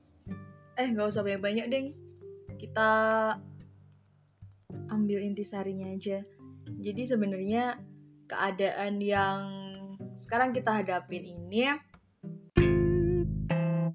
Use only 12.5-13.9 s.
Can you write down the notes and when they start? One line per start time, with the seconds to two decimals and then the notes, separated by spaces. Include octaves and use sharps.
12.57 G#1 F2 C3 F4
13.50 E3 C5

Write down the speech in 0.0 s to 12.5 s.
eh nggak usah banyak banyak deh kita ambil intisarinya aja. Jadi sebenarnya keadaan yang sekarang kita hadapin ini